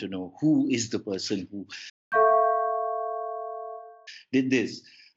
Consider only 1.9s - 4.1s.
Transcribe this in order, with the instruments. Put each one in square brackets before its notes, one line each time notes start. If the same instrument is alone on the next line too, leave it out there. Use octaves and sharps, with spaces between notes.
[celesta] A4 E5 F5 C#6 G6